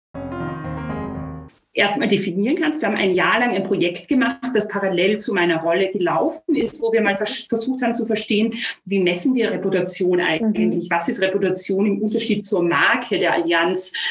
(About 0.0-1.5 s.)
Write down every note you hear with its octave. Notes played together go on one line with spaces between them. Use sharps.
F1 C#4
F4
D#3
D#4
D#2 C4
A#3
F1 G#3
F#3
D#2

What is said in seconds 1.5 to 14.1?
erstmal definieren kannst. Wir haben ein Jahr lang ein Projekt gemacht, das parallel zu meiner Rolle gelaufen ist, wo wir mal vers versucht haben zu verstehen, wie messen wir Reputation eigentlich? Mhm. Was ist Reputation im Unterschied zur Marke der Allianz?